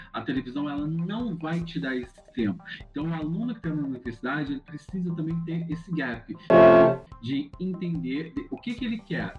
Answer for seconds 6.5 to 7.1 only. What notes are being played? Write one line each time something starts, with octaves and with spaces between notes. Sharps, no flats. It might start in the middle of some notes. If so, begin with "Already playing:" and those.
Already playing: C3 F3 A3 C#4